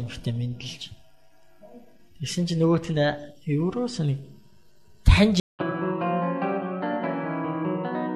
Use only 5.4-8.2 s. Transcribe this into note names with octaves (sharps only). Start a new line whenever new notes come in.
E3 F#3 E4
F#3
F3 A#3 F4
C#4
F#3 G3 G4
F#3
A#3 D4
E3 C#4 E4
D#3
D#3
F#3
B3
D#4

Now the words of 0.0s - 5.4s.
юм ихтэй мэдлж. Тэгсэн чинь нөгөөт нь евроос нэг таньж